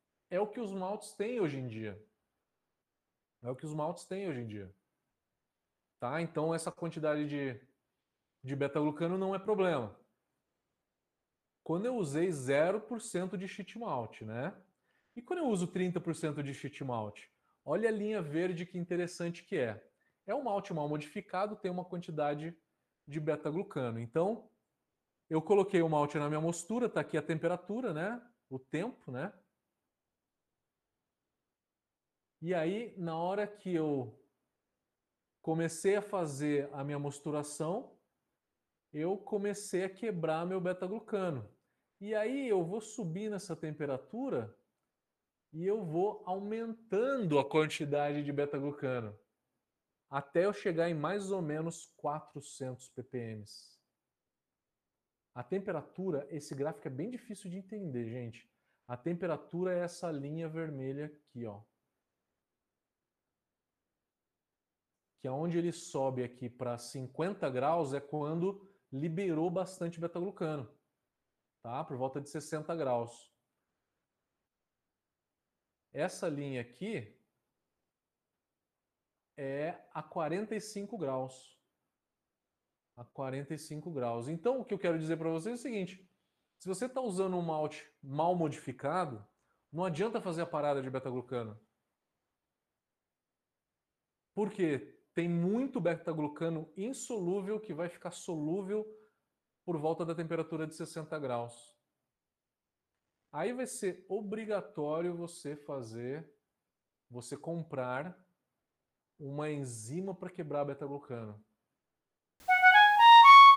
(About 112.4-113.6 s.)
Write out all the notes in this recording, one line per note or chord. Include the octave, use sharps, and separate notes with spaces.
F#5
F#5
G#5
A#5
C#6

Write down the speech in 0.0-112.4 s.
É o que os maltes têm hoje em dia. É o que os maltes têm hoje em dia. Tá? Então, essa quantidade de, de beta-glucano não é problema. Quando eu usei 0% de cheat malt, né? E quando eu uso 30% de cheat malt? Olha a linha verde que interessante que é. É um malte mal modificado, tem uma quantidade de beta-glucano. Então, eu coloquei o malte na minha mostura, está aqui a temperatura, né? O tempo, né? E aí, na hora que eu comecei a fazer a minha mosturação, eu comecei a quebrar meu beta-glucano. E aí eu vou subir nessa temperatura e eu vou aumentando a quantidade de beta-glucano. até eu chegar em mais ou menos 400 ppm. A temperatura, esse gráfico é bem difícil de entender, gente. A temperatura é essa linha vermelha aqui, ó. Que aonde ele sobe aqui para 50 graus é quando liberou bastante beta-glucano, tá? Por volta de 60 graus. Essa linha aqui é a 45 graus. A 45 graus. Então, o que eu quero dizer para vocês é o seguinte: se você está usando um malte mal modificado, não adianta fazer a parada de beta-glucano. Por quê? Tem muito beta-glucano insolúvel que vai ficar solúvel por volta da temperatura de 60 graus. Aí vai ser obrigatório você fazer, você comprar uma enzima para quebrar beta-glucano.